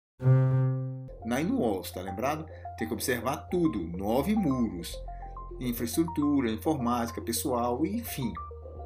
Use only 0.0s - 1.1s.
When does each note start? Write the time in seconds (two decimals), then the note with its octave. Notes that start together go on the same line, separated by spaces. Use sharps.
0.22 C3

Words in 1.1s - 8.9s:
Nine walls, está lembrado? Tem que observar tudo, nove muros, infraestrutura, informática, pessoal, enfim.